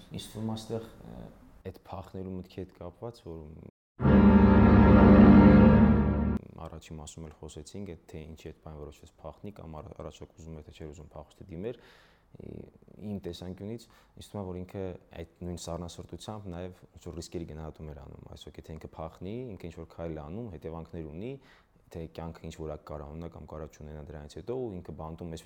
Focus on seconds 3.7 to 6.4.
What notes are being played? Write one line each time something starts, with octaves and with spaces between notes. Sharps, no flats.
A1 D2 G#2 G3 A#3